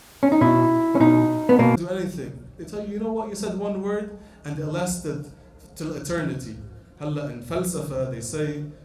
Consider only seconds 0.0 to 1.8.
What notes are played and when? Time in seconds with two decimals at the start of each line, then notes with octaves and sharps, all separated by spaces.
0.23 C#4
0.32 D#4
0.41 B2 E4
0.95 C#4
1.00 B2 D#4
1.49 B3
1.59 B2 A#3